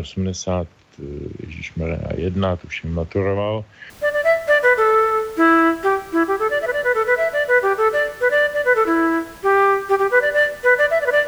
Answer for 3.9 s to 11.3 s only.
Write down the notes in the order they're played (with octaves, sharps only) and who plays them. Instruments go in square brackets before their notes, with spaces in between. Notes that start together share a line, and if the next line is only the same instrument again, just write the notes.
[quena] D5
D5
E5
D5
B4
A4
E4
G4
E4
G4
A4
D5
E5
B4
D5
B4
A4
B4
E5
D5
B4
G4
A4
D5
B4
D5
D5
B4
A4
E4
G4
G4
G4
B4
D5
D5
B4
D5
E5
D5
B4
D5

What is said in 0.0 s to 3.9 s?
80 Ježíšmarja 1, tuším maturoval,